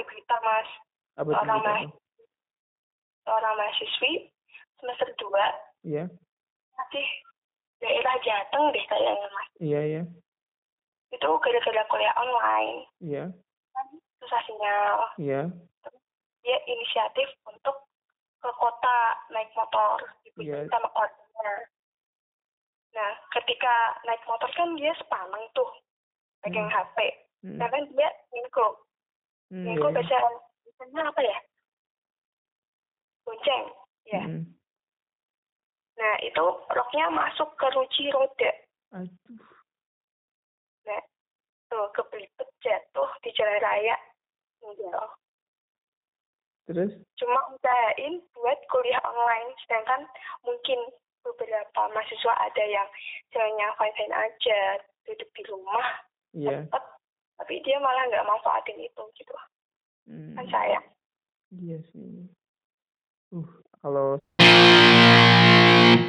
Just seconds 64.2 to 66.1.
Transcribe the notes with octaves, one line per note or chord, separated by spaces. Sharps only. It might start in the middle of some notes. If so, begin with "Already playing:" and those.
A#2 F3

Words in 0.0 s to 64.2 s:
berita mas Apa seorang mahasiswi, seorang mahasiswi semester dua. Iya. Masih daerah Jateng deh kayaknya mas. Iya iya. Itu gara-gara kuliah online. Iya. Kan susah sinyal. Iya. Dia inisiatif untuk ke kota naik motor yeah. sama keluarganya. Nah, ketika naik motor kan dia sepaneng tuh pegang hmm. HP. Hmm. Nah kan dia mingko. Hmm, mingko yeah. baca apa ya? Bonceng. Ya. Hmm. Nah, itu roknya masuk ke ruci roda. Aduh. Nah, tuh kebelipet jatuh di jalan raya. Meninggal. Terus? Cuma usahain buat kuliah online, sedangkan mungkin beberapa mahasiswa ada yang jalannya fine-fine aja, duduk di rumah, iya. Cepet, tapi dia malah nggak manfaatin itu gitu. Hmm. Kan sayang. Iya sih. Uh, kalau